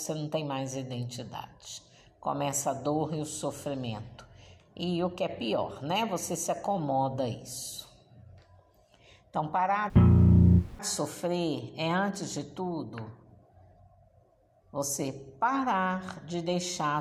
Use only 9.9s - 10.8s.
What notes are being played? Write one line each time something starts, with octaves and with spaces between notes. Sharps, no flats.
A#1 F2 A#2 G#3